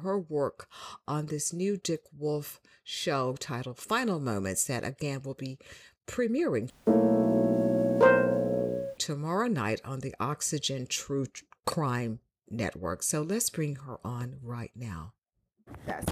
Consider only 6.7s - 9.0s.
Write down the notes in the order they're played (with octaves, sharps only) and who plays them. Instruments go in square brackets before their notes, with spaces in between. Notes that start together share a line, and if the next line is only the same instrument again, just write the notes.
[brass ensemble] B1 [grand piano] A3 A#3 E4 [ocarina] C#5
[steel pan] A#4 C5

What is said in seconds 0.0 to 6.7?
her work on this new Dick Wolf show titled Final Moments that again will be premiering